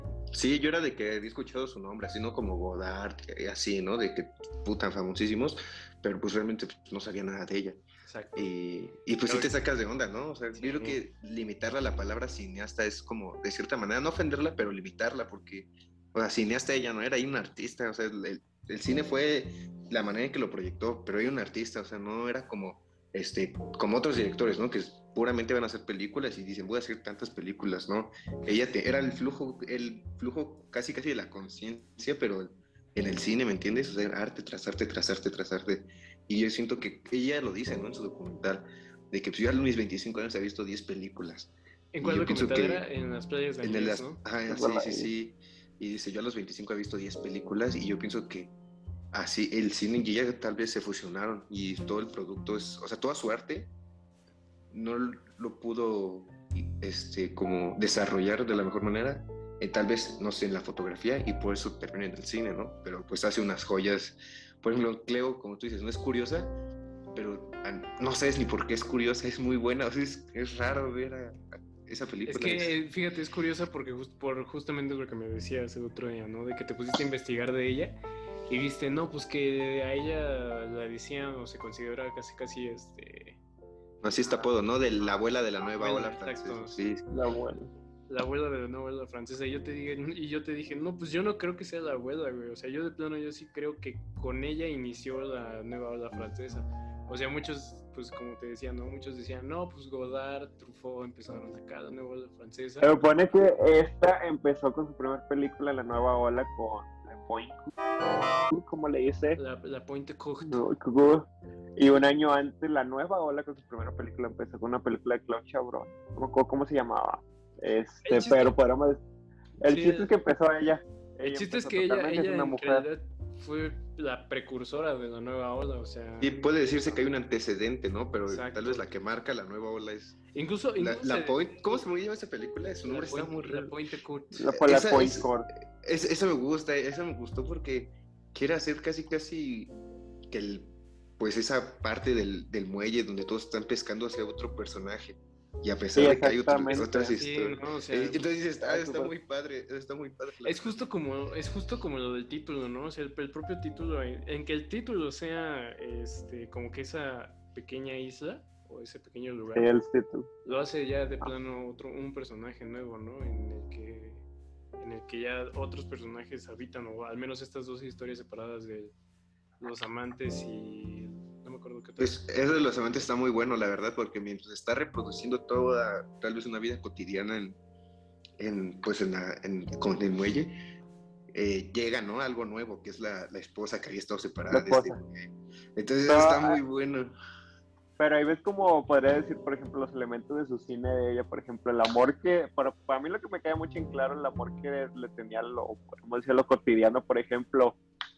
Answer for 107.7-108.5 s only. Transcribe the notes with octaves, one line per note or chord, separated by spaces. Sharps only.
E4 G4 D#5
A2 C3 D#3 F3 B4 F#6
E5 A#5 C6 D6 D#6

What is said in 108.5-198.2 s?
como le dice. La, la. No, Cucu. Y un año antes, La Nueva Ola, con su primera película, empezó con una película de Claude Chabrol. No me acuerdo cómo se llamaba. Este, El chiste- pero podemos... El Sí, chiste el- es que empezó ella. El chiste es que ella, ella es una en mujer. realidad fue la precursora de la nueva ola, o sea... Y puede decirse que hay un antecedente, ¿no? Pero Exacto. tal vez la que marca la nueva ola es. Incluso... La, incluso la se- Point- ¿Cómo se llama esa película? Su la nombre está Pointe- muy La raro. Pointe Courte. La, fue la Esa Point es- Court. Es- esa me gusta, esa me gustó porque quiere hacer casi, casi que el, pues esa parte del, del muelle donde todos están pescando hacia otro personaje. Y a pesar Sí, de que hay otras Sí, historias. ¿no? O sea, Entonces dices, ah, Ah, está súper. muy padre, está muy padre. Es justo como es justo como lo del título, ¿no? O sea, el, el propio título, en, en que el título sea este como que esa pequeña isla o ese pequeño lugar, Sí, el título. lo hace ya de plano otro un personaje nuevo, ¿no? En el que en el que ya otros personajes habitan o al menos estas dos historias separadas de los amantes y no me acuerdo qué tal. Pues eso de los amantes está muy bueno, la verdad, porque mientras está reproduciendo toda, tal vez una vida cotidiana en, en pues en, la, en con el muelle, eh, llega, ¿no? Algo nuevo, que es la, la esposa que había estado separada. La de este. Entonces está ah, muy bueno. Pero ahí ves como podría decir, por ejemplo, los elementos de su cine de ella, por ejemplo, el amor que, para, para mí lo que me queda mucho en claro, el amor que le tenía lo, podemos decir, lo cotidiano, por ejemplo,